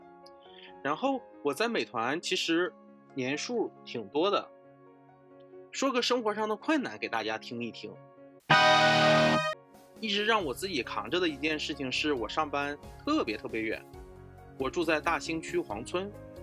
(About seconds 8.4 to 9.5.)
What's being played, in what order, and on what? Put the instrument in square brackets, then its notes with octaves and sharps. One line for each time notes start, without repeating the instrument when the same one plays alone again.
[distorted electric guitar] D#2 F#5 [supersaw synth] D#5 [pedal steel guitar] G5 B5 D#6